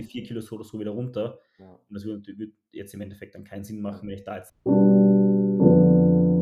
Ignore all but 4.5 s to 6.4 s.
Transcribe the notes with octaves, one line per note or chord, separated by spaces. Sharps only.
B2 G3 D4
F2 D3 F3 B3 D4